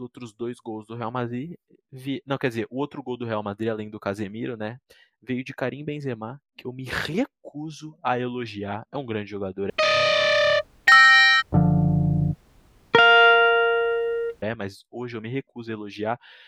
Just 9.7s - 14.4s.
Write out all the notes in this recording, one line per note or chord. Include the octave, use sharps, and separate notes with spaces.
D5 D#5
G5 E6 A#6
F#1 D3 F3
A#4 F5